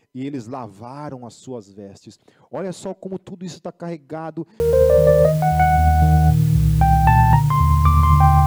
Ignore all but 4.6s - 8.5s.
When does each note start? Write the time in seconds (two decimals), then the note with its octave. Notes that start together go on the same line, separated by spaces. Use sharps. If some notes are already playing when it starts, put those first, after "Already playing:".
Already playing: D#2 D#3 A#4
4.73 D#2 C5
4.90 D5
4.98 D#3
5.07 D5
5.25 D#3 D#5
5.42 F#5
5.51 D#2
5.60 F#5
5.77 D#2
6.02 D#3
6.29 A#2
6.55 C2
6.80 C2 G5
7.07 A#2 A5
7.33 D3 A#5
7.50 C6
7.60 D#2
7.85 D#2 D6
8.03 C6
8.12 D3
8.20 G5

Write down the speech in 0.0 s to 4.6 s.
e eles lavaram as suas vestes. Olha só como tudo isso está carregado